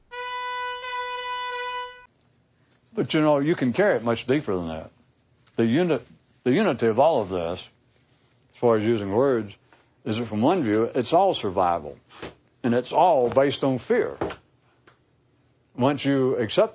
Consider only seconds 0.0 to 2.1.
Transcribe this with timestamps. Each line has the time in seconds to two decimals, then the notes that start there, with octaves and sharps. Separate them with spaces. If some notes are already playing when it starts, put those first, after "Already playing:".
0.13 B4
0.83 B4
1.17 B4
1.52 B4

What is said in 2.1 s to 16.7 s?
But you know, you can carry it much deeper than that. The the unity of all of this, as far as using words, is that from one view, it's all survival. And it's all based on fear. Once you accept